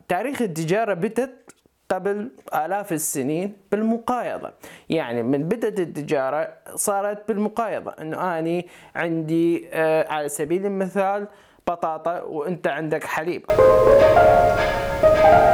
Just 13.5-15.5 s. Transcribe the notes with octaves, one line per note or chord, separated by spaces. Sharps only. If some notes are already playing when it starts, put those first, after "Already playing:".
Already playing: D#5
C5
C#5
D#5
F5
D#5
G5
F5